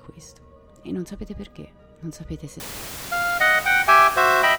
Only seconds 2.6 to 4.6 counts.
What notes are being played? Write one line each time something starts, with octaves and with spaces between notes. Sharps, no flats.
F5
D#5 F#5
F#5 G5
G4 E5 G5 G#5
F#4 C5 E5
D#5 E5 G5 B5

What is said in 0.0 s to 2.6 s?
questo e non sapete perché. Non sapete se